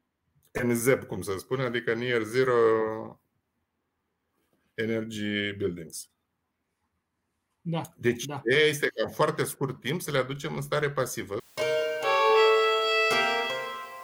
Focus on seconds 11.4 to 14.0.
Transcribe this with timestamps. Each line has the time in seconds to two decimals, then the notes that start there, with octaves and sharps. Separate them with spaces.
11.58 D#4 E4 A#4
12.03 G4 A4 C#5
12.37 E5
13.11 A#3 G4 A#4
13.50 C5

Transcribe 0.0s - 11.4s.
NZEB, cum să spune, adică Near Zero Energy Buildings. Da, deci da. este ca în foarte scurt timp să le aducem în stare pasivă.